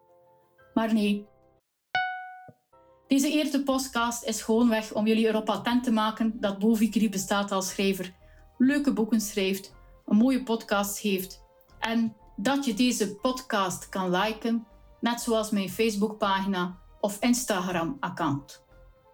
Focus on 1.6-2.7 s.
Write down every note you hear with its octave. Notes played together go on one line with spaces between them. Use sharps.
F#5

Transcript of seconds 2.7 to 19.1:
deze eerste podcast is gewoonweg om jullie erop attent te maken dat Bovikri bestaat als schrijver, leuke boeken schrijft, een mooie podcast heeft en dat je deze podcast kan liken, net zoals mijn Facebookpagina of Instagram-account.